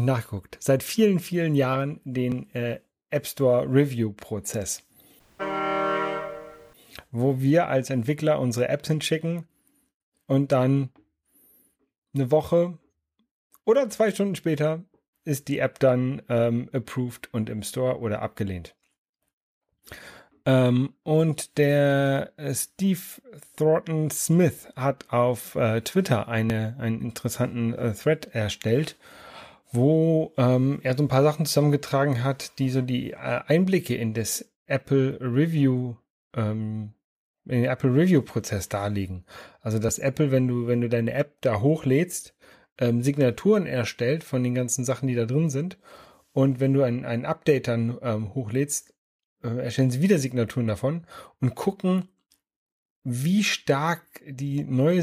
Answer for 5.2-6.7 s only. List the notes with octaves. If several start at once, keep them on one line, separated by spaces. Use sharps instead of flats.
D#3 G3